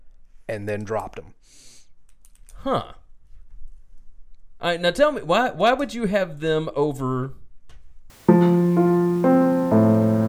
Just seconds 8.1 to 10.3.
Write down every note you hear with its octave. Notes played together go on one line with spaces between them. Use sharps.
F3
F4
C4
A2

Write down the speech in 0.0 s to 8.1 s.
and then dropped them. Huh. All right, now tell me why why would you have them over